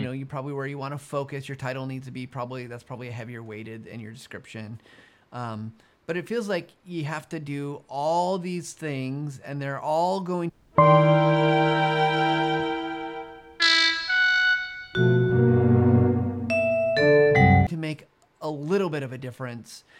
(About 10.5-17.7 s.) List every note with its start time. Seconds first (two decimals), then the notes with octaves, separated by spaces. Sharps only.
10.78 D#3 E4 A#4 D5 G5 C6
13.61 E4
14.09 F#5
14.95 B2 F3 A3 F#4
15.29 G2 B2 A#3
16.50 E5
16.97 D3 A4 D5
17.35 C2 F#2 C3 F#3 G3 F#5